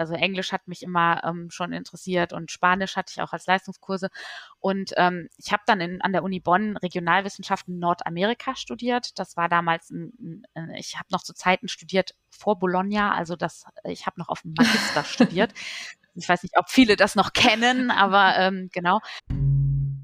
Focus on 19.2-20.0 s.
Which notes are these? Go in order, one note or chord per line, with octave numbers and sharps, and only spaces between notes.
G1 C#3